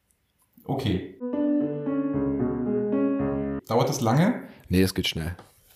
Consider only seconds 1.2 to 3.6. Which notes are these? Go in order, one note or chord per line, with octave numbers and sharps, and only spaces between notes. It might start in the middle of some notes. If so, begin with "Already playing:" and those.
Already playing: B3
D4
D3
C#4
C#2
B2
G#3
C#4
C#2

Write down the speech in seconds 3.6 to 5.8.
Dauert das lange? Nee, es geht schnell.